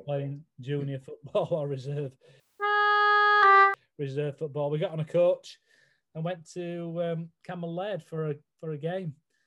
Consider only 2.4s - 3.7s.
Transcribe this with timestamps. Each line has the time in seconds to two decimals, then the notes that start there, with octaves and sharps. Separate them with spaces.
2.62 G#4
3.43 G4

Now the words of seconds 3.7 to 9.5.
reserve football. We got on a coach and went to um, Cammell Laird for a for a game,